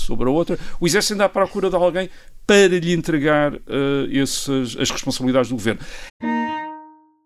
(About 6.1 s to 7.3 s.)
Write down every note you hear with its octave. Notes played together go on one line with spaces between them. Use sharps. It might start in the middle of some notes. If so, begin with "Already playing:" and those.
A#3 D#4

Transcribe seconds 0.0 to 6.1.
sobre a outra. O exército anda à procura de alguém para lhe entregar uh, essas, as responsabilidades do governo.